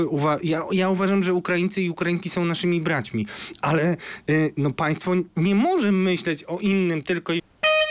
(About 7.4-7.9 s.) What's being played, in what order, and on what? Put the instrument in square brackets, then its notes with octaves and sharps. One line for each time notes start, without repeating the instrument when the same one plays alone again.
[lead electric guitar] D#5